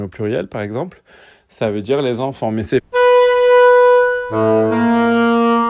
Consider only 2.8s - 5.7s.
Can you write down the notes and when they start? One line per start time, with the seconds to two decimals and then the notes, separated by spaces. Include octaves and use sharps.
2.95 B4
4.32 A2
4.71 A#3